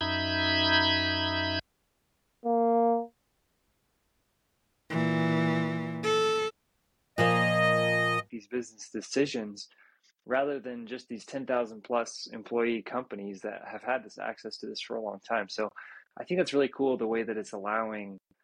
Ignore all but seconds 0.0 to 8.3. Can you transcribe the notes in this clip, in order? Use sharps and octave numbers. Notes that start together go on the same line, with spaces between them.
F#2 D#4 E5 B5 G6 G#6
A#3
A#2 E3
A4
A#2 F3 A#3 D#5